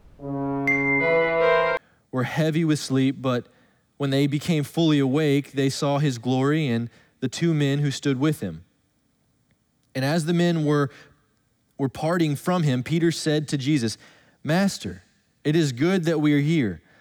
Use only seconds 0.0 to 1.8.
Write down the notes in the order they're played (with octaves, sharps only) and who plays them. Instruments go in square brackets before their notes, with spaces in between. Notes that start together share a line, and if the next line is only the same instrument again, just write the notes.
[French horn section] C#3
[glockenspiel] C7
[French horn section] E3 [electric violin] B4
[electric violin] A#4 C5